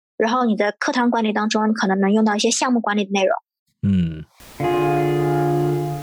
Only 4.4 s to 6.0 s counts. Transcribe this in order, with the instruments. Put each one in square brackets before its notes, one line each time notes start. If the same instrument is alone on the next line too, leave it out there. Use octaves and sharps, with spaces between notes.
[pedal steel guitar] D3 G#4 [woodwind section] F4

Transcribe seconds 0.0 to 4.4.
然后你的课堂管理当中，你可能能用到一些项目管理的内容。嗯，